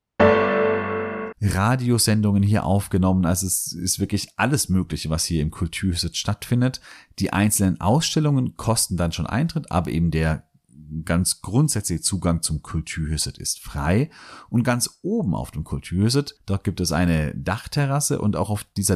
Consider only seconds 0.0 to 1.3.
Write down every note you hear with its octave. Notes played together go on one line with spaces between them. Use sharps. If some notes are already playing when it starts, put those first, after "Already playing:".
G1 A3 A4 D5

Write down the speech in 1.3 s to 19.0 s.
Radiosendungen hier aufgenommen. Also es ist wirklich alles Mögliche, was hier im Kultursitz stattfindet. Die einzelnen Ausstellungen kosten dann schon Eintritt, aber eben der ganz grundsätzliche Zugang zum Kulturhüset ist frei. Und ganz oben auf dem Kulturhüset, dort gibt es eine Dachterrasse und auch auf dieser